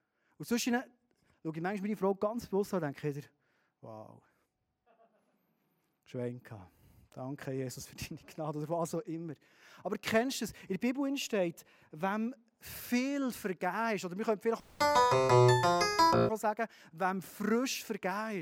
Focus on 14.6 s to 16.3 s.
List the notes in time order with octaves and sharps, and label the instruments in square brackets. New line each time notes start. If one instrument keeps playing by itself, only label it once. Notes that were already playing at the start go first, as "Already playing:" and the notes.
[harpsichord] D4
B3
C3
B2
A5
F3
G#4
E4
A#1